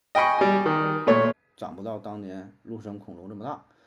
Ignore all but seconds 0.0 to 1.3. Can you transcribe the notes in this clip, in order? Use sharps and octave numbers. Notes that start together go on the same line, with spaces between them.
D#5 G5 G#5 B5 C#6
G3 G#5
D#3
A#2 A3 C#5 C#6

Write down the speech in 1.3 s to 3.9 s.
长不到当年陆生恐龙这么大？